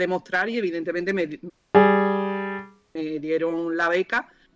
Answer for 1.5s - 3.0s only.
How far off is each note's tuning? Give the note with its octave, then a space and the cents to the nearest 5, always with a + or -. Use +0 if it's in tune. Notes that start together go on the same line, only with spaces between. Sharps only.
G3 +0 G#4 +0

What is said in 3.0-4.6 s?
dieron la beca.